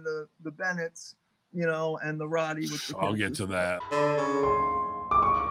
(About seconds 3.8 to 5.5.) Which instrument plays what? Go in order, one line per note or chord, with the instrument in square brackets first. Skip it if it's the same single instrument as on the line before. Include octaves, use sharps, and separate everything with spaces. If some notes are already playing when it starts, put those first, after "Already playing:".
Already playing: [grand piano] B5
[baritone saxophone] D3
C#3
[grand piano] C6
D6
C#6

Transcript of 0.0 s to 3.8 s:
the the Bennetts, you know, and the Roddy with the I'll get to that.